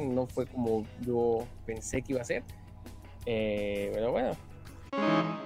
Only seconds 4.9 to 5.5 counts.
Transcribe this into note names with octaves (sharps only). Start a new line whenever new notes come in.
E3 G#3 C#4 D#4